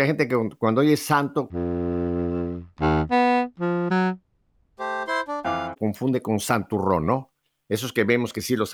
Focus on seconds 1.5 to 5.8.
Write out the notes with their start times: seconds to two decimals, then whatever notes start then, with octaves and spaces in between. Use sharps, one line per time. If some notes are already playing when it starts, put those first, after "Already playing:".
1.52 F2
2.81 D#2
3.11 B3
3.59 F3
3.90 F#3
4.79 A3 G4 C5
5.07 E4 C5 C6
5.28 D4
5.45 F2 E3 F5 D6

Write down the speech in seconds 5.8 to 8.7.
confunde con santurrón, ¿no? Esos que vemos que sí los